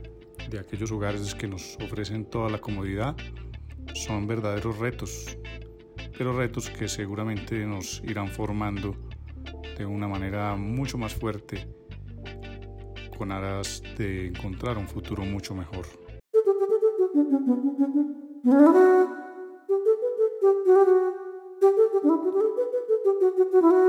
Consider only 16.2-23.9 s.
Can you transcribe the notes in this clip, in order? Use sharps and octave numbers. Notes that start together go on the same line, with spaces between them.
A4
G4
G4
A4
A4
F#4
D4
C#4
B3
C#4
C#4
D4
B3
C#4
D4
E4
F#4
G4
A4
B4
A4
G4
F#4
G4
F#4
G4
A4
G4
D4
E4
F#4
G4
A4
B4
B4
A4
G4
F#4
F#4
F#4
E4
F#4